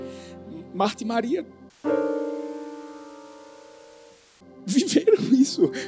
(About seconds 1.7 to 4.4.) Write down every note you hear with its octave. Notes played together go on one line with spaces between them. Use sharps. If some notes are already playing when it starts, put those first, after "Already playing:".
D4 D#4 A4 A#4 C5 C#5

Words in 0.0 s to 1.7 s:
Marta e Maria